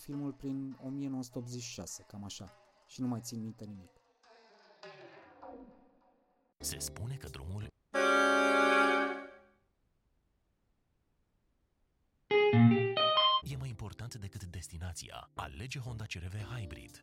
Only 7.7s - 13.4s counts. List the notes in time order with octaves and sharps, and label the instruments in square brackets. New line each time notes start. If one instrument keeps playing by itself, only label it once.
[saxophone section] G#3 C#4 F#4 G4 C#5 D5
[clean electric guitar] G#4
A#2
G4
D#5
C6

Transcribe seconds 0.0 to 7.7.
filmul prin 1986, cam așa, și nu mai țin minte nimic. Se spune că drumul